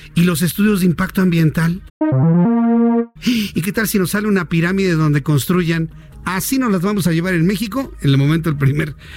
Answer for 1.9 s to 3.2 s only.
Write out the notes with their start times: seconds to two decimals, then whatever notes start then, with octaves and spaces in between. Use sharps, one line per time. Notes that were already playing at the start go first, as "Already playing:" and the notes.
2.01 D#4
2.12 C3
2.23 E3
2.34 F3
2.45 A#3